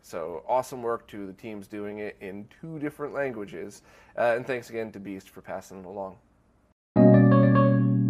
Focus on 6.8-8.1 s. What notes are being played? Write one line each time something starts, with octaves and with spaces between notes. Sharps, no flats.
B2 G3 A#3 C#4 D#5
D5
C#5
D5
C#5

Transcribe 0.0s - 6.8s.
So, awesome work to the teams doing it in two different languages, uh, and thanks again to Beast for passing it along.